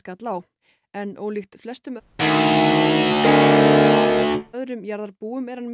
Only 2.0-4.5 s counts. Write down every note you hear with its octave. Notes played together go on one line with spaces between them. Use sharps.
D2 D#3
D3 A#4 D#5 G#5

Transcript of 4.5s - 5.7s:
öðrum jarðarbúum er hann